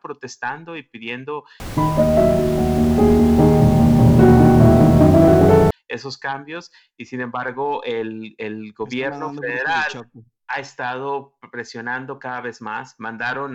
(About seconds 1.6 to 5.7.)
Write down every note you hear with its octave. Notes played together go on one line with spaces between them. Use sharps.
D#3 B5
D#2 D#5
F#3 E5
F#3
D#2 F#5
D#2
D#2 G#4
D#2
D#3 G#4
E1
D#2
E1
D#2 F#4
D#3
E1 E4
D#3
F#2 D#4
E4
E3
F#4
F#2 G#4
A4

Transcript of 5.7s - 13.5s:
esos cambios y sin embargo el, el gobierno federal ha estado presionando cada vez más, mandaron